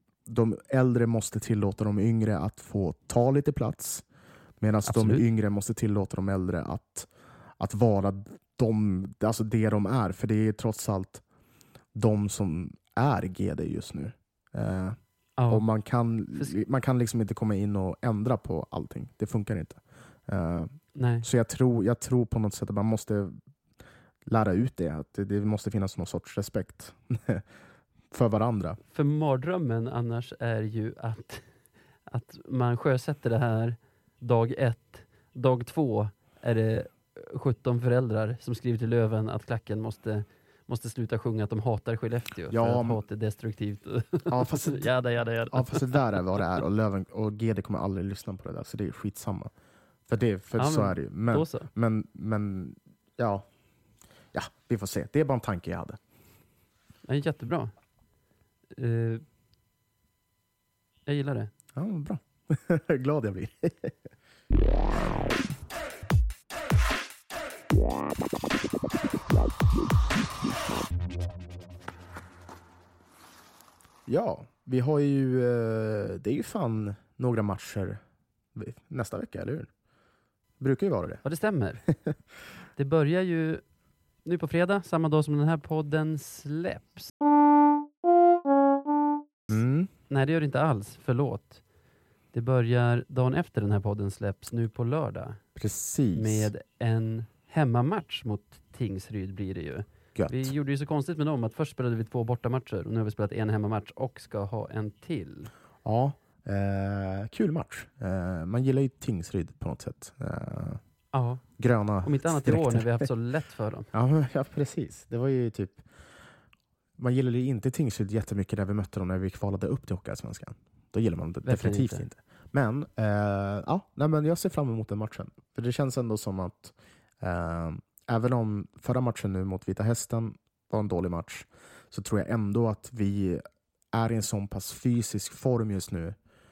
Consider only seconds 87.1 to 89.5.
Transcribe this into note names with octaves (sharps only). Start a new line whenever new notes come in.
D4
F4
C#4
D4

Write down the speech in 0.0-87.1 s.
de äldre måste tillåta de yngre att få ta lite plats medan de yngre måste tillåta de äldre att, att vara de, alltså det de är. För det är trots allt de som är GD just nu. Eh, Ja. och man kan, man kan liksom inte komma in och ändra på allting. Det funkar inte. Eh, Nej. så jag tror, jag tror på något sätt att man måste lära ut det. Att det, det måste finnas någon sorts respekt för varandra. För mardrömmen annars är ju att, att man sjösätter det här dag ett, dag två är det 17 föräldrar som skriver till Löven att klacken måste, måste sluta sjunga att de hatar Skellefteå Ja, för att men- hat är destruktivt. Ja, fast, jada, jada, jada. ja, fast det där är vad det är och, Löven, och GD kommer aldrig lyssna på det där, så det är skitsamma. För, det, för Ja, så men är det ju. Men, men, men ja. ja, vi får se. Det är bara en tanke jag hade. Ja, jättebra. Eh, jag gillar det. Ja, bra. Glad jag blir. Ja, vi har ju, eh, det är ju fan några matcher nästa vecka, eller hur? Brukar ju vara det. Ja, det stämmer. det börjar ju nu på fredag, samma dag som den här podden släpps.